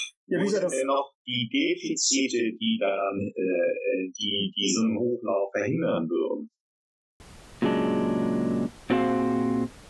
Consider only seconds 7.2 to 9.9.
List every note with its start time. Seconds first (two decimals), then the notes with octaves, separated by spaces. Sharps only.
7.62 A#2 C#3 F#3 G#3 D4
8.90 A#2 C4 F#4 G#4 C5 F5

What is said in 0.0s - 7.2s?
ja, sind denn noch die Defizite, die dann, äh, die diesen Hochlauf verhindern würden?